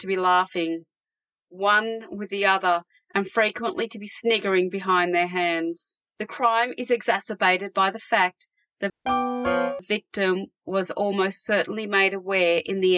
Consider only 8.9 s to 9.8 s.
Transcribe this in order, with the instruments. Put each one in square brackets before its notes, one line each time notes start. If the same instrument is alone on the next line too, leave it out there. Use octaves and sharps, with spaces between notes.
[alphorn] B3 [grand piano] G5 D6
[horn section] F3 [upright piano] C#5